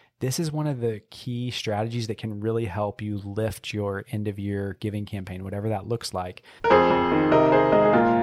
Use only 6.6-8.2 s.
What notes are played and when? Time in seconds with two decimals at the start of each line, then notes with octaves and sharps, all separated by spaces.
6.64 A#4
6.70 F2 G#4 C5
6.90 F2
7.11 D#3
7.31 C3 A#4 D#5
7.52 C3 G#4 C5
7.72 G#3 A#4 D#5
7.85 G#4
7.93 A#2 F4 A#4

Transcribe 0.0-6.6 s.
this is one of the key strategies that can really help you lift your end of year giving campaign, whatever that looks like.